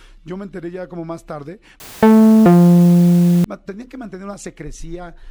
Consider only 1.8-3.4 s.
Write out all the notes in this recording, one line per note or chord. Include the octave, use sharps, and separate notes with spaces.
A3
F3